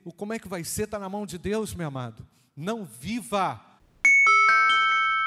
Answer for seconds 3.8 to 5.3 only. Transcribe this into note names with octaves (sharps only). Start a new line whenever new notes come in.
C#7
E6
G6
G7
C#7